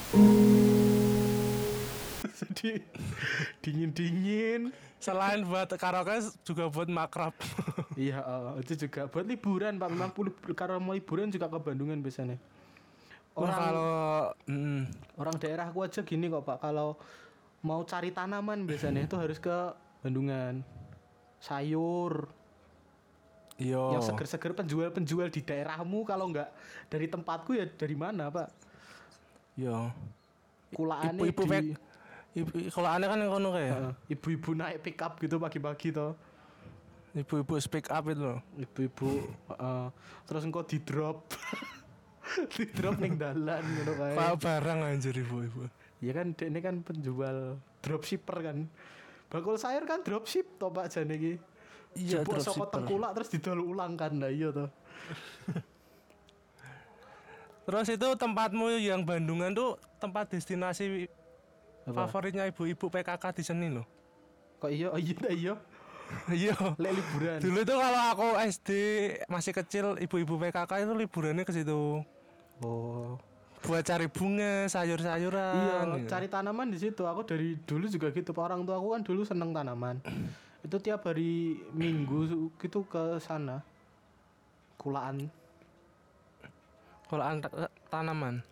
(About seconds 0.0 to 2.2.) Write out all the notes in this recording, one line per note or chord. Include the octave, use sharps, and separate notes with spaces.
B2 G#3 A#4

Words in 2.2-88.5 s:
Jadi dingin-dingin. Selain buat karaoke juga buat makrab. Iya, eh, itu juga buat liburan Pak. Memang kalau mau liburan juga ke Bandungan biasanya. Orang kalau mm, orang daerahku aja gini kok Pak. Kalau mau cari tanaman biasanya itu harus ke Bandungan. Sayur iya. yang seger-seger penjual-penjual di daerahmu kalau nggak dari tempatku ya dari mana Pak? Iya. Kulaannya Ibu-ibu di pek. Ibu kalau aneh kan yang kono kayak. Heeh, ibu-ibu naik pick up gitu pagi-pagi toh. Ibu-ibu speak up itu loh. Ibu-ibu heeh. terus engkau di drop. di drop ning dalan gitu kae. Pak barang anjir ibu-ibu. Ya kan ini kan penjual dropshipper kan. Bakul sayur kan dropship toh Pak jane iki. Iya, Jebuk saka tengkulak terus didol ulang kan. Lah iya toh. Terus itu tempatmu yang Bandungan tuh tempat destinasi Apa? favoritnya ibu-ibu PKK di sini loh. Kok iya oh iya iya. Iya. Lek liburan. Dulu itu kalau aku SD masih kecil ibu-ibu PKK itu liburannya ke situ. Oh. Buat cari bunga, sayur-sayuran. Iya, gitu. cari tanaman di situ. Aku dari dulu juga gitu. Orang tua aku kan dulu seneng tanaman. Itu tiap hari Minggu gitu ke sana. Kulaan. Kalau an- tanaman.